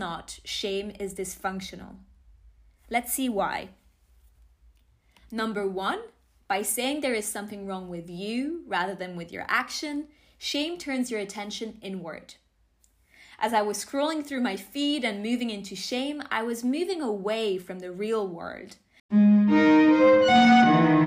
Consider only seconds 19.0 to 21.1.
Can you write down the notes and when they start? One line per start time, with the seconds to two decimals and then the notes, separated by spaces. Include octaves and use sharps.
19.11 G#3
19.50 D#4 A#4
19.90 C5
20.24 A#3 F#5
20.66 D#3 E3